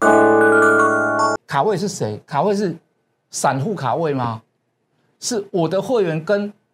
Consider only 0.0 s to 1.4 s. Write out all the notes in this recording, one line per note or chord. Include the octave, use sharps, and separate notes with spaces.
A2 G#3 D4 D6 F#6
F#6
F6
D6 F#6
C#6 F6
A5 C#6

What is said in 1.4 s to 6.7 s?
卡位是谁？卡位是散户卡位吗？是我的会员跟